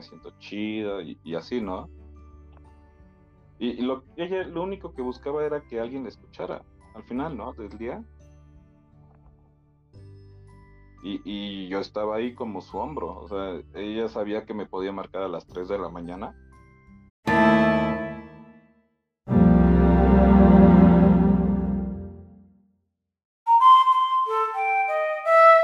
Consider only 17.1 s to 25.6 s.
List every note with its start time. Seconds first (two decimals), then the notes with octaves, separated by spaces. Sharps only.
17.27 D#2 A3 E4 A5
19.30 C2 F2 G3 A#3
23.47 A#5
23.60 C6
23.92 C6
24.27 A4
24.54 G5
24.88 D#5
25.25 E5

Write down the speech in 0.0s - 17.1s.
siento chido y, así, ¿no? Y, lo, ella lo único que buscaba era que alguien la escuchara al final, ¿no? Del día. Y, yo estaba ahí como su hombro, o sea, ella sabía que me podía marcar a las 3 de la mañana